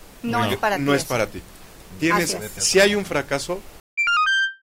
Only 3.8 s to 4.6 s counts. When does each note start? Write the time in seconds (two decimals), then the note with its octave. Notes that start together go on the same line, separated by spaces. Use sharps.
3.97 D7
4.07 F6
4.17 D#6
4.26 G6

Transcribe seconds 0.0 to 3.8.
No es para ti no es eso. para ti. Tienes, si hay un fracaso,